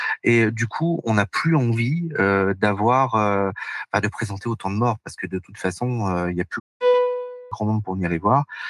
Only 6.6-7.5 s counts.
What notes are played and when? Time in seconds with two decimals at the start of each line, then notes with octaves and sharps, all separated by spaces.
6.82 B4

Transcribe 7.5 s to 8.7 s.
grand monde pour venir les voir.